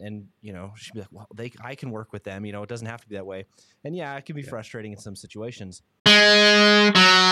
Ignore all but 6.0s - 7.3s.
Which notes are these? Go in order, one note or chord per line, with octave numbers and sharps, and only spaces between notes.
G#3
F#3